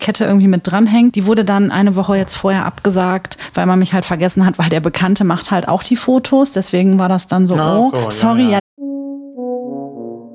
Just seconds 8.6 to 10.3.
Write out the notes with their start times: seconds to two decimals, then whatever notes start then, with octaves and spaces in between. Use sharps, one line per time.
8.80 C#4
9.36 B3
9.66 C#3
9.95 A#2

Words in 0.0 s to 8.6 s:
Kette irgendwie mit dranhängt, die wurde dann eine Woche jetzt vorher abgesagt, weil man mich halt vergessen hat, weil der Bekannte macht halt auch die Fotos, deswegen war das dann so, oh, so, ja, sorry, ja, ja.